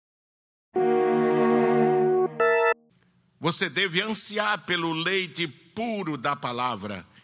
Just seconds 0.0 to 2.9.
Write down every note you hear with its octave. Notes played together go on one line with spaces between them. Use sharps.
D#3 A#3 F#4
A#4 E5 A5